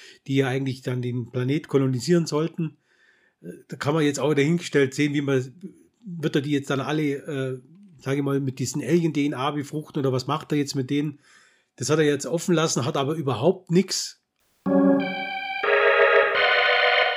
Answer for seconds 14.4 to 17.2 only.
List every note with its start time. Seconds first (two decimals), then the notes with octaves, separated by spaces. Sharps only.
14.66 F#3 G3 C#4
15.00 G5
15.63 G#4 A#4 C#5 D#5 E5
16.35 B4 D5 D#5 F5 F#5 C6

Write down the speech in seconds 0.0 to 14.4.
die ja eigentlich dann den Planet kolonisieren sollten. da kann man jetzt auch dahingestellt sehen, wie man, wird er die jetzt dann alle, äh, sage ich mal, mit diesen Alien-DNA befruchten oder was macht er jetzt mit denen? Das hat er jetzt offen lassen, hat aber überhaupt nichts